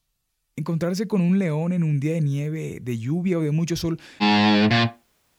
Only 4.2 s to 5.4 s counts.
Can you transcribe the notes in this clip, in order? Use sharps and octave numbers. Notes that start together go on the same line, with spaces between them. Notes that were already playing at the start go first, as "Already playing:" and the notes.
Already playing: G#2
A#2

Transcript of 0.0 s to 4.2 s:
Encontrarse con un león en un día de nieve, de lluvia o de mucho sol